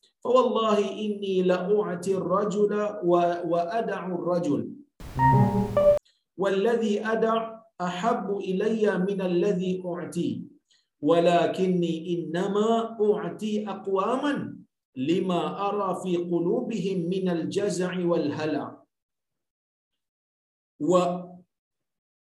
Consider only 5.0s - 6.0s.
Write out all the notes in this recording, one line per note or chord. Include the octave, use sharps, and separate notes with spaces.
C#2 C3 A#5
A#2 G3 G#4
D5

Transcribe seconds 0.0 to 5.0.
فوالله إني لأعطي الرجل وأدع الرجل.